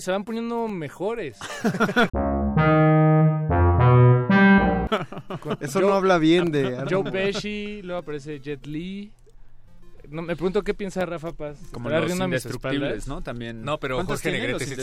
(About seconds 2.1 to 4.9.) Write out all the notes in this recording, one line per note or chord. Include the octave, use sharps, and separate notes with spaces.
C#2
D#3
F2
B2
G3
A#1